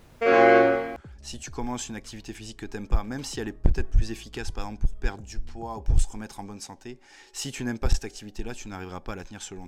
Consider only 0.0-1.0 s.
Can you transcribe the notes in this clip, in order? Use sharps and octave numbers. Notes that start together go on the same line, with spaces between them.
A#2 F#3 A#3 C#4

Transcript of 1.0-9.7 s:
si tu commences une activité physique que tu n'aimes pas, même si elle est peut-être plus efficace, par exemple pour perdre du poids ou pour se remettre en bonne santé, si tu n'aimes pas cette activité-là, tu n'arriveras pas à la tenir sur le long